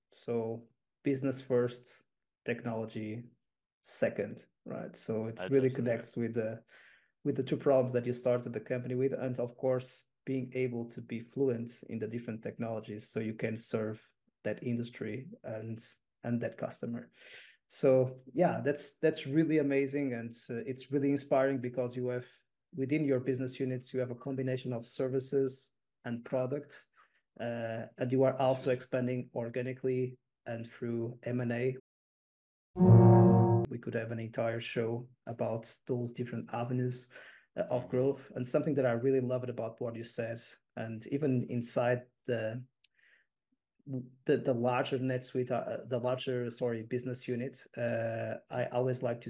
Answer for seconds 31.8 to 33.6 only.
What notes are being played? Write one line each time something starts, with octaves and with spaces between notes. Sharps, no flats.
A#2 F#3